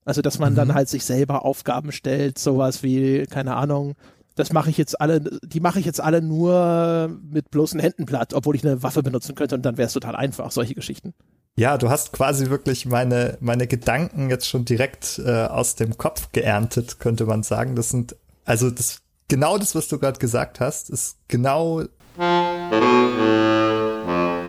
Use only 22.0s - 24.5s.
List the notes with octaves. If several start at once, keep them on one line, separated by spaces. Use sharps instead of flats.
F3
A2
B2
A2
F2